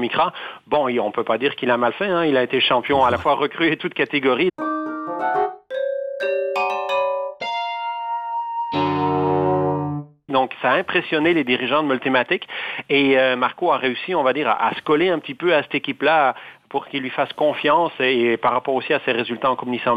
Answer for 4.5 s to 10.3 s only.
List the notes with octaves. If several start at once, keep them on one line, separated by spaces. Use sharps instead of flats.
D#4 D6
A#4
F3
E5 F#5 A5
F#4 G#4 G5
C5 C#5
G4 C#5 D5 G6
F#5 G#5 A#5 C6 D6 D#7
D5 C6 E7
C#5 D5 B5 D6 D#7
F5 A#5
F#2 D3